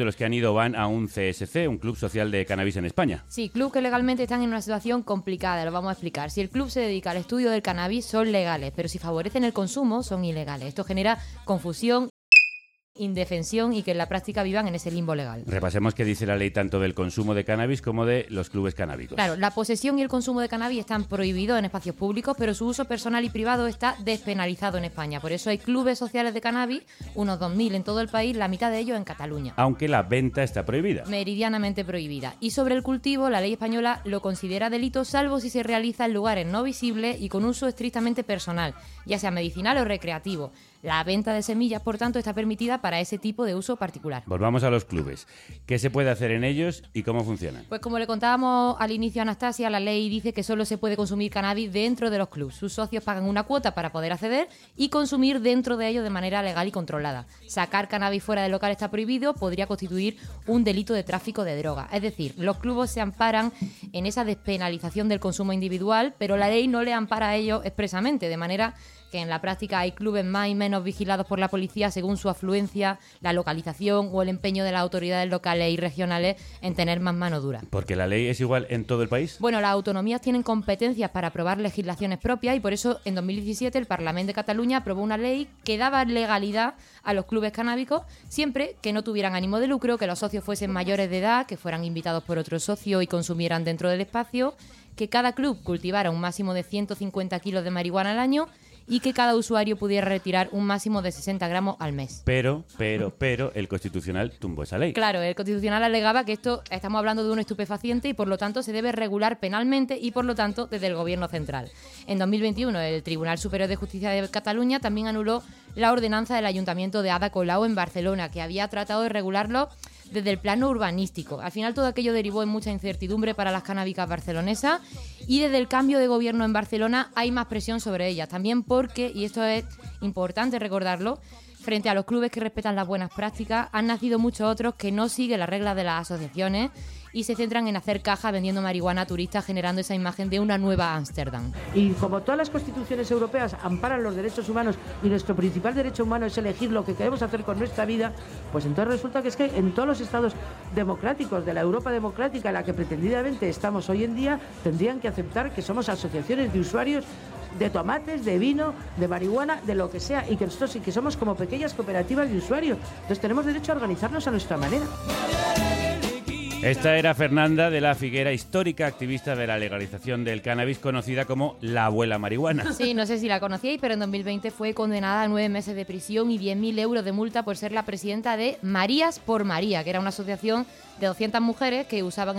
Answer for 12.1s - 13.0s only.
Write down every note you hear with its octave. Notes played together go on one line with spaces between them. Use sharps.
D#7 E7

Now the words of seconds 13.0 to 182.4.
indefensión y que en la práctica vivan en ese limbo legal. Repasemos qué dice la ley tanto del consumo de cannabis como de los clubes canábicos. Claro, la posesión y el consumo de cannabis están prohibidos en espacios públicos, pero su uso personal y privado está despenalizado en España. Por eso hay clubes sociales de cannabis, unos 2.000 en todo el país, la mitad de ellos en Cataluña. Aunque la venta está prohibida. Meridianamente prohibida. Y sobre el cultivo, la ley española lo considera delito salvo si se realiza en lugares no visibles y con uso estrictamente personal, ya sea medicinal o recreativo. La venta de semillas, por tanto, está permitida para ese tipo de uso particular. Volvamos a los clubes. ¿Qué se puede hacer en ellos y cómo funcionan? Pues como le contábamos al inicio a Anastasia, la ley dice que solo se puede consumir cannabis dentro de los clubes. Sus socios pagan una cuota para poder acceder y consumir dentro de ellos de manera legal y controlada. Sacar cannabis fuera del local está prohibido, podría constituir un delito de tráfico de droga. Es decir, los clubes se amparan en esa despenalización del consumo individual, pero la ley no le ampara a ellos expresamente, de manera que en la práctica hay clubes más y menos vigilados por la policía según su afluencia, la localización o el empeño de las autoridades locales y regionales en tener más mano dura. ¿Porque la ley es igual en todo el país? Bueno, las autonomías tienen competencias para aprobar legislaciones propias y por eso en 2017 el Parlamento de Cataluña aprobó una ley que daba legalidad a los clubes canábicos siempre que no tuvieran ánimo de lucro, que los socios fuesen mayores de edad, que fueran invitados por otro socio y consumieran dentro del espacio, que cada club cultivara un máximo de 150 kilos de marihuana al año y que cada usuario pudiera retirar un máximo de 60 gramos al mes. Pero, pero, pero, el Constitucional tumbó esa ley. Claro, el Constitucional alegaba que esto estamos hablando de un estupefaciente y por lo tanto se debe regular penalmente y por lo tanto desde el Gobierno central. En 2021 el Tribunal Superior de Justicia de Cataluña también anuló la ordenanza del Ayuntamiento de Ada Colau en Barcelona que había tratado de regularlo desde el plano urbanístico. Al final todo aquello derivó en mucha incertidumbre para las canábicas barcelonesas y desde el cambio de gobierno en Barcelona hay más presión sobre ellas. También porque, y esto es importante recordarlo, frente a los clubes que respetan las buenas prácticas, han nacido muchos otros que no siguen las reglas de las asociaciones y se centran en hacer caja vendiendo marihuana a turistas, generando esa imagen de una nueva Ámsterdam. Y como todas las constituciones europeas amparan los derechos humanos y nuestro principal derecho humano es elegir lo que queremos hacer con nuestra vida, pues entonces resulta que es que en todos los estados democráticos de la Europa democrática en la que pretendidamente estamos hoy en día, tendrían que aceptar que somos asociaciones de usuarios de tomates, de vino, de marihuana, de lo que sea, y que nosotros y que somos como pequeñas cooperativas de usuarios. Entonces tenemos derecho a organizarnos a nuestra manera. Esta era Fernanda de la Figuera, histórica activista de la legalización del cannabis, conocida como la abuela marihuana. Sí, no sé si la conocíais, pero en 2020 fue condenada a nueve meses de prisión y 10.000 euros de multa por ser la presidenta de Marías por María, que era una asociación de 200 mujeres que usaban